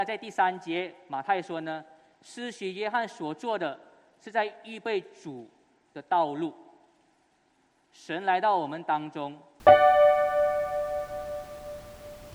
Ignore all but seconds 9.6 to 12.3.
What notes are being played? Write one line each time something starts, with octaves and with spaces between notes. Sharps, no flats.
D5 F#5